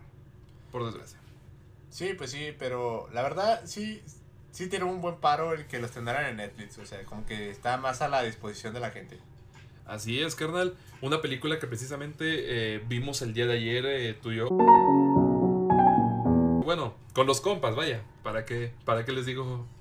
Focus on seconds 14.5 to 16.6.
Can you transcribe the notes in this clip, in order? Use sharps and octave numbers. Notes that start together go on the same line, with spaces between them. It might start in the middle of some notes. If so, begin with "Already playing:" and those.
Already playing: F#3
A#3 A5
A#5
A5
C#3
B1
F#3
B1 G#5
G5
G#5
A#2
E2